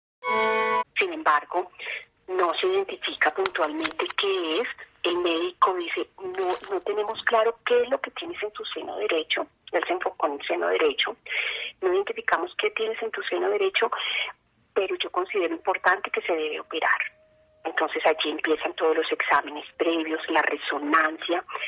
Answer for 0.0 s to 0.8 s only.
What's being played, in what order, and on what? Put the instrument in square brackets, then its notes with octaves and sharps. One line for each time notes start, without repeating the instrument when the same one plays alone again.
[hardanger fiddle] A3 C#6 [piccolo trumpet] B4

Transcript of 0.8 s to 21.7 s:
sin embargo, no se identifica puntualmente qué es, el médico dice, no, tenemos claro qué es lo que tienes en tu seno derecho, él se enfocó en el seno derecho, no identificamos qué tienes en tu seno derecho, pero yo considero importante que se debe operar. Entonces allí empiezan todos los exámenes previos, la resonancia.